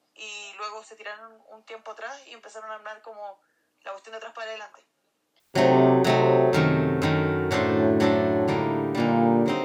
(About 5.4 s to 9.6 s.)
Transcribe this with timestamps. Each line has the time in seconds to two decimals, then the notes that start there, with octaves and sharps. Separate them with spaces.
5.55 C3 F#3 A3 D#4
6.04 C3 F#3 A3 D#4
6.53 F#2 C3 D#3 A3
7.02 F#2 D#3 A3
7.51 A2 F#3 A3 D4 A4 C5
8.00 F#3 A3 D4 A4 C5
8.48 D3 G3 A#3 D#4
8.95 A#2 D3 G3 A#3 D#4
9.46 F#3 C4 D#4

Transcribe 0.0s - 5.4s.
y luego se tiraron un tiempo atrás y empezaron a hablar como la cuestión de atrás para adelante.